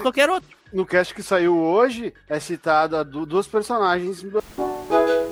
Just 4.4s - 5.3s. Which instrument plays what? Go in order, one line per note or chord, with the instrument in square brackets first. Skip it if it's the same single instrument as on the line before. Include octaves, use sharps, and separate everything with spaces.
[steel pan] D4 F#4
[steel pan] E4 G#4 [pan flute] B4
[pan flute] B4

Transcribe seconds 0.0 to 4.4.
qualquer outro. No cast que saiu hoje, é citada duas personagens